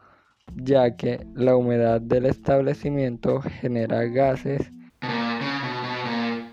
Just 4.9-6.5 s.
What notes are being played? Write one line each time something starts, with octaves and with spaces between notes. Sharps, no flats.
B2
A#2
C#3
B2
B2
A#2